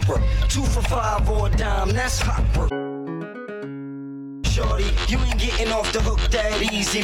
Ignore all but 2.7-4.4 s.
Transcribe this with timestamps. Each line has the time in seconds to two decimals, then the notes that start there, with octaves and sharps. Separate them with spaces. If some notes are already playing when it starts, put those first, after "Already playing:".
Already playing: C#3 C#4 G#4 B4 F#5
3.07 E3
3.21 G#3
3.35 B3
3.48 G#3
3.62 C#3